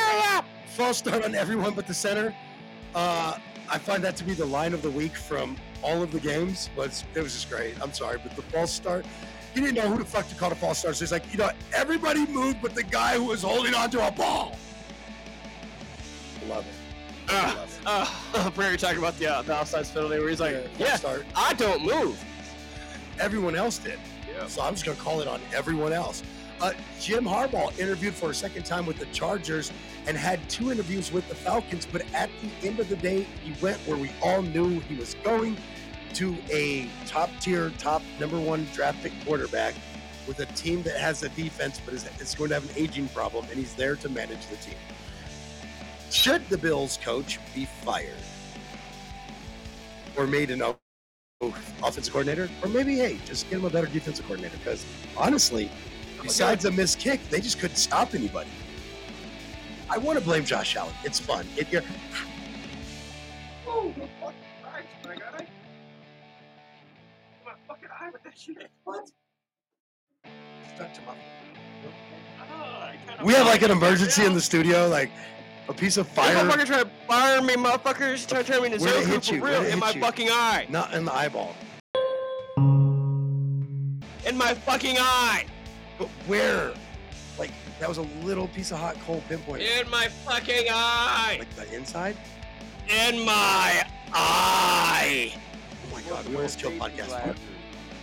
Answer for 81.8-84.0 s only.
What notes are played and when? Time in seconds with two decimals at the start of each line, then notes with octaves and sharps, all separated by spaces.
81.95 C5
82.57 C#3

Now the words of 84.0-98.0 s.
In my fucking eye. But where? That was a little piece of hot coal pinpoint. In my fucking eye. Like the inside. In my eye. Oh my god, we almost killed podcast.